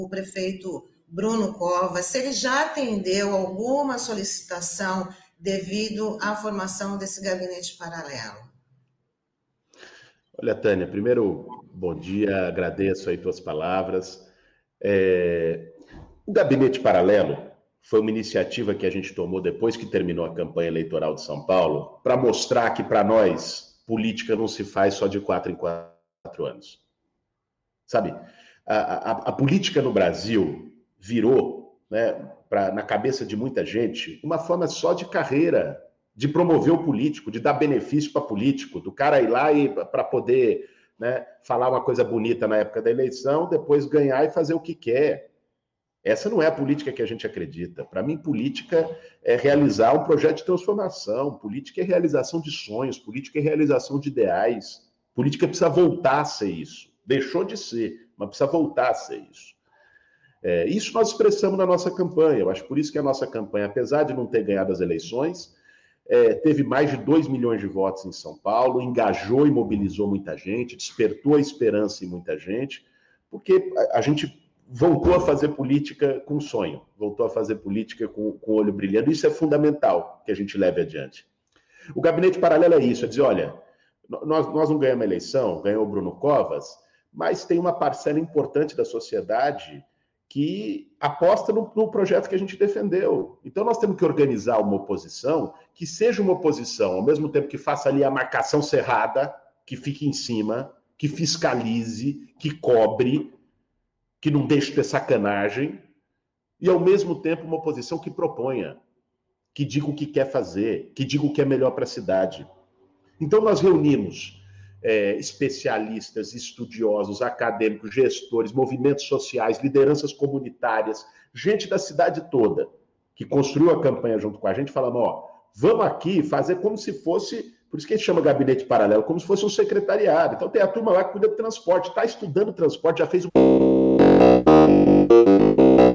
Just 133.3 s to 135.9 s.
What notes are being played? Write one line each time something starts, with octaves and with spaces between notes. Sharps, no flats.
C2
C2
F#1
B1
D#2
G1
G1
A#2
G2
G#1
C2
B1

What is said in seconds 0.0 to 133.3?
o prefeito Bruno Covas, se ele já atendeu alguma solicitação devido à formação desse gabinete paralelo. Olha, Tânia, primeiro, bom dia, agradeço aí tuas palavras. É, o gabinete paralelo foi uma iniciativa que a gente tomou depois que terminou a campanha eleitoral de São Paulo, para mostrar que para nós política não se faz só de quatro em quatro anos. Sabe, a, a, a política no Brasil virou, né, pra, na cabeça de muita gente, uma forma só de carreira, de promover o político, de dar benefício para político, do cara ir lá e para poder né, falar uma coisa bonita na época da eleição, depois ganhar e fazer o que quer. Essa não é a política que a gente acredita. Para mim, política é realizar um projeto de transformação, política é realização de sonhos, política é realização de ideais. Política precisa voltar a ser isso. Deixou de ser, mas precisa voltar a ser isso. É, isso nós expressamos na nossa campanha. Eu acho por isso que a nossa campanha, apesar de não ter ganhado as eleições, é, teve mais de 2 milhões de votos em São Paulo, engajou e mobilizou muita gente, despertou a esperança em muita gente, porque a, a gente voltou a fazer política com sonho, voltou a fazer política com, com o olho brilhando. Isso é fundamental que a gente leve adiante. O gabinete paralelo é isso, é dizer, olha, nós, nós não ganhamos a eleição, ganhou o Bruno Covas, mas tem uma parcela importante da sociedade que aposta no, no, projeto que a gente defendeu. Então nós temos que organizar uma oposição que seja uma oposição, ao mesmo tempo que faça ali a marcação cerrada, que fique em cima, que fiscalize, que cobre, que não deixe ter sacanagem, e ao mesmo tempo uma oposição que proponha, que diga o que quer fazer, que diga o que é melhor para a cidade. Então nós reunimos é, especialistas, estudiosos, acadêmicos, gestores, movimentos sociais, lideranças comunitárias, gente da cidade toda, que construiu a campanha junto com a gente, falando: ó, vamos aqui fazer como se fosse, por isso que a gente chama gabinete paralelo, como se fosse um secretariado. Então tem a turma lá que cuida do transporte, está estudando transporte, já fez um